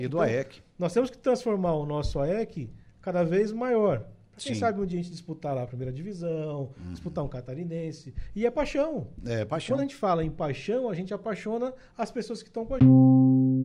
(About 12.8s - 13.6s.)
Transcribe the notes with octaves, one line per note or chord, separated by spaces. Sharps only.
C3 C4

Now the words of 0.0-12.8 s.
E do Então, AEC. Nós temos que transformar o nosso AEC cada vez maior. Quem Sim. sabe um dia a gente disputar lá a primeira divisão, disputar um catarinense. E é paixão. É, paixão. Quando a gente fala em paixão, a gente apaixona as pessoas que estão com a